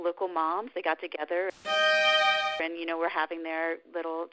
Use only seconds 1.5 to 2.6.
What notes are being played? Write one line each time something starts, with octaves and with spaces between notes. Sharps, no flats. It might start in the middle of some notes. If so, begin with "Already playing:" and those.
D#5 G5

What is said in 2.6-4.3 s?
and you know were having their little